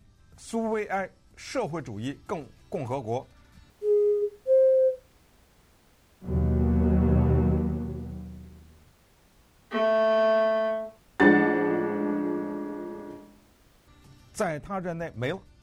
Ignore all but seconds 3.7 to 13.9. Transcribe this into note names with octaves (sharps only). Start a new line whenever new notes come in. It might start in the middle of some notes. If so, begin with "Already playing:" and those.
G#4
C5
D#2 B2 F#3
A3
A1 F3 G#3 D4 F#5 A6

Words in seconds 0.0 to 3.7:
苏维埃社会主义共共和国，